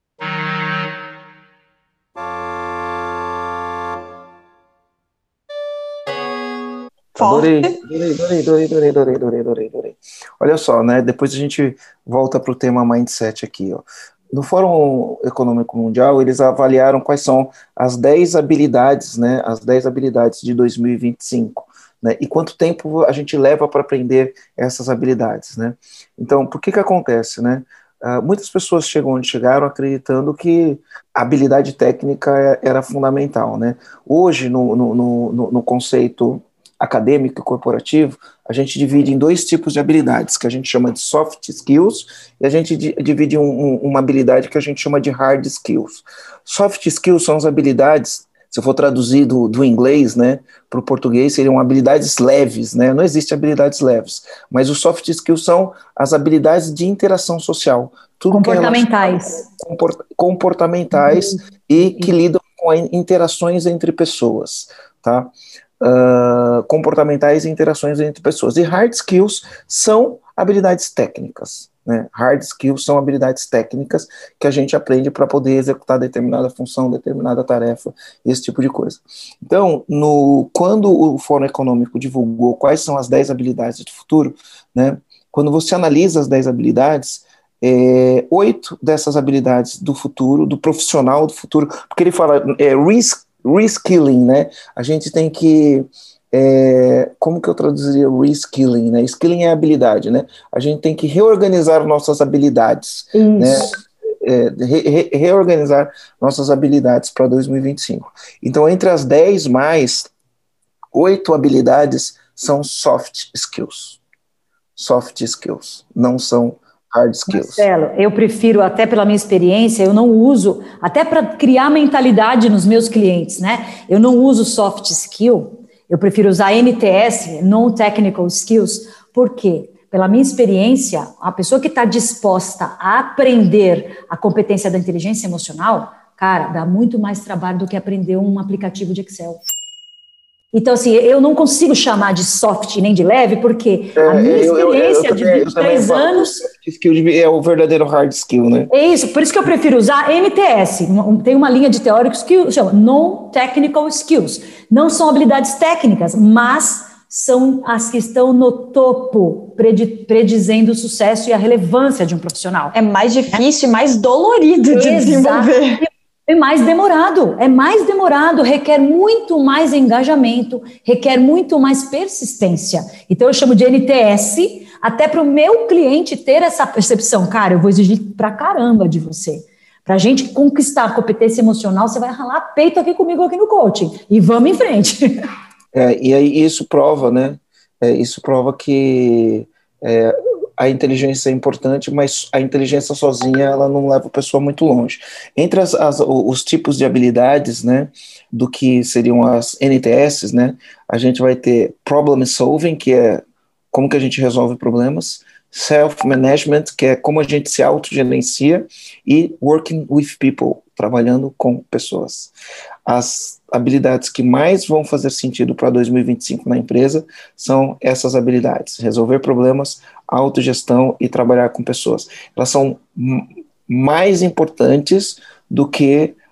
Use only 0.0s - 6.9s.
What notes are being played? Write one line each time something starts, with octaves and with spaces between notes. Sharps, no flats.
D#3 F#3 D#4
F2 F4 C#5 F5 A5 D6
D5
B3 G#4 C#5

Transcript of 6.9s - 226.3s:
Adorei, adorei, adorei, adorei, adorei, adorei, adorei, adorei. Olha só, né? Depois a gente volta para o tema mindset aqui, ó. No Fórum Econômico Mundial, eles avaliaram quais são as 10 habilidades, né? As 10 habilidades de 2025. Né, e quanto tempo a gente leva para aprender essas habilidades, né? Então, por que que acontece, né? Uh, muitas pessoas chegam onde chegaram acreditando que a habilidade técnica é, era fundamental, né? Hoje, no, no, no, no conceito acadêmico e corporativo, a gente divide em dois tipos de habilidades, que a gente chama de soft skills, e a gente divide um, um, uma habilidade que a gente chama de hard skills. Soft skills são as habilidades se eu for traduzir do, do inglês né, para o português, seriam habilidades leves, né? não existe habilidades leves, mas os soft skills são as habilidades de interação social. Tudo comportamentais. Que é comportamentais uhum. e que lidam com interações entre pessoas. Tá? Uh, comportamentais e interações entre pessoas. E hard skills são habilidades técnicas. Né? Hard skills são habilidades técnicas que a gente aprende para poder executar determinada função, determinada tarefa, esse tipo de coisa. Então, no, quando o Fórum Econômico divulgou quais são as 10 habilidades do futuro, né, quando você analisa as 10 habilidades, é, oito dessas habilidades do futuro, do profissional do futuro, porque ele fala é, risk, reskilling, né? A gente tem que é, como que eu traduziria reskilling, né? Skilling é habilidade, né? A gente tem que reorganizar nossas habilidades, né? É, re, re, reorganizar nossas habilidades para 2025. Então, entre as 10 mais, oito habilidades são soft skills. Soft skills, não são hard skills. Marcelo, eu prefiro, até pela minha experiência, eu não uso, até para criar mentalidade nos meus clientes, né? Eu não uso soft skill eu prefiro usar NTS, Non-Technical Skills, por quê? Pela minha experiência, a pessoa que está disposta a aprender a competência da inteligência emocional, cara, dá muito mais trabalho do que aprender um aplicativo de Excel. Então, assim, eu não consigo chamar de soft nem de leve, porque é, a minha experiência eu, eu, eu, de 23 anos. Skill é o verdadeiro hard skill, né? É isso, por isso que eu prefiro usar MTS. Tem uma linha de teóricos que chama Non-Technical Skills. Não são habilidades técnicas, mas são as que estão no topo, predizendo o sucesso e a relevância de um profissional. É mais difícil e mais dolorido de desenvolver. É mais demorado, é mais demorado, requer muito mais engajamento, requer muito mais persistência. Então eu chamo de NTS, até para o meu cliente ter essa percepção. Cara, eu vou exigir pra caramba de você. Para a gente conquistar a competência emocional, você vai ralar peito aqui comigo aqui no coaching. E vamos em frente. É, e aí isso prova, né? É, isso prova que é, a inteligência é importante, mas a inteligência sozinha ela não leva a pessoa muito longe. Entre as, as, os tipos de habilidades, né, do que seriam as NTS, né, a gente vai ter problem solving, que é como que a gente resolve problemas, self-management, que é como a gente se autogerencia, e working with people, trabalhando com pessoas. As habilidades que mais vão fazer sentido para 2025 na empresa são essas habilidades: resolver problemas, autogestão e trabalhar com pessoas. Elas são mais importantes do que